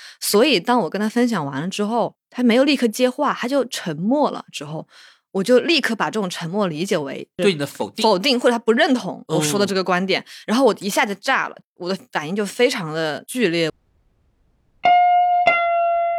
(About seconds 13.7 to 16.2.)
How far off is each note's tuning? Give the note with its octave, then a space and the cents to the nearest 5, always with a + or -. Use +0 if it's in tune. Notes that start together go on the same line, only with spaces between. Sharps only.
F5 +35
F5 -35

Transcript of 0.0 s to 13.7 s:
所以当我跟他分享完了之后，他没有立刻接话，他就沉默了。之后，我就立刻把这种沉默理解为对你的否定。否定或者他不认同我说的嗯这个观点，然后我一下就炸了，我的反应就非常的剧烈。